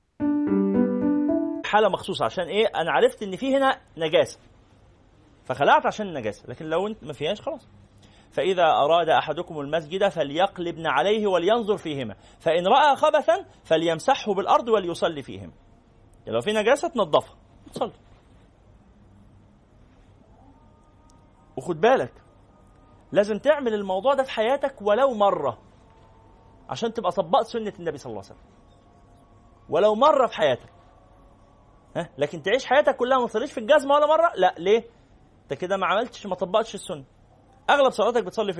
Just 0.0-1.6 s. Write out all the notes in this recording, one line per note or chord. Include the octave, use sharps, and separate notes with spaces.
D4
G3
B3
D4
E4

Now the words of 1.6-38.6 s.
حالة مخصوصة عشان إيه؟ أنا عرفت إن في هنا نجاسة. فخلعت عشان النجاسة لكن لو أنت ما فيهاش خلاص. فإذا أراد أحدكم المسجد فليقلبن عليه ولينظر فيهما. فإن رأى خبثا فليمسحه بالأرض وليصلي فيهما. لو في نجاسة تنظفها تصلي. وخد بالك لازم تعمل الموضوع ده في حياتك ولو مرة عشان تبقى طبقت سنة النبي صلى الله عليه وسلم. ولو مرة في حياتك. ها؟ لكن تعيش حياتك كلها ما تصليش في الجزمة ولا مرة؟ لا ليه؟ انت كده ما عملتش ما طبقتش السنة. أغلب صلاتك بتصلي في